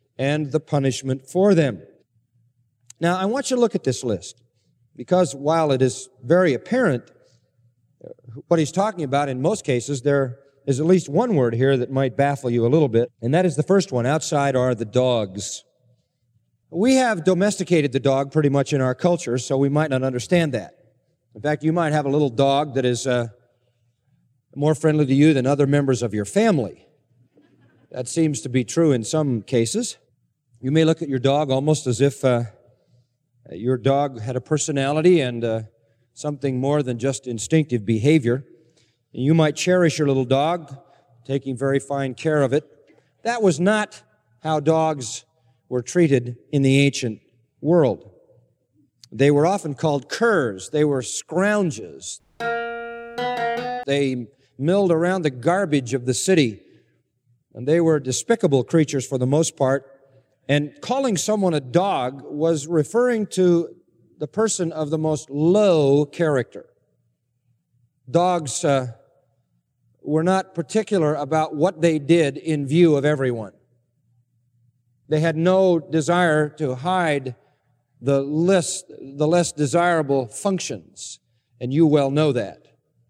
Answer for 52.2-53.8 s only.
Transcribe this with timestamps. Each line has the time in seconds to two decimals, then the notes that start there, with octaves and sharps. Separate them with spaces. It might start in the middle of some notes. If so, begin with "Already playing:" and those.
52.40 A#3
53.18 B3
53.37 A#3
53.57 B3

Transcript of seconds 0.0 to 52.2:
and the punishment for them. Now, I want you to look at this list because while it is very apparent uh, what he's talking about in most cases, there is at least one word here that might baffle you a little bit, and that is the first one. Outside are the dogs. We have domesticated the dog pretty much in our culture, so we might not understand that. In fact, you might have a little dog that is uh, more friendly to you than other members of your family. That seems to be true in some cases. You may look at your dog almost as if uh, your dog had a personality and uh, something more than just instinctive behavior. And You might cherish your little dog, taking very fine care of it. That was not how dogs were treated in the ancient world. They were often called curs. They were scrounges.